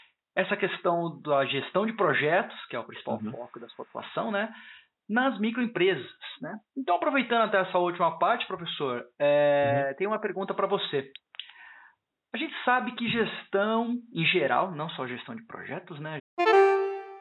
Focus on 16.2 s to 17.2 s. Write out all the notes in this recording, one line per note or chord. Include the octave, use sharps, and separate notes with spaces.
F4
A4
G4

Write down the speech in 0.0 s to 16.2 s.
essa questão da gestão de projetos, que é o principal uhum. foco da sua atuação, né? Nas microempresas, né? Então, aproveitando até essa última parte, professor, é, uhum. tem uma pergunta para você. A gente sabe que gestão em geral, não só gestão de projetos, né?